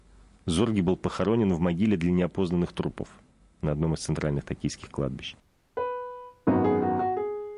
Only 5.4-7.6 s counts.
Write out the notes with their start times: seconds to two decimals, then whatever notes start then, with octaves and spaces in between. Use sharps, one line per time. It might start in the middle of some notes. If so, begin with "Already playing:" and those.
5.77 B4
6.47 G#1 F#2 D#3 B3 F#4
6.64 G#4
6.82 F#4
6.99 F#4
7.17 G#4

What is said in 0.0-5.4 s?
Зорги был похоронен в могиле для неопознанных трупов на одном из центральных токийских кладбищ.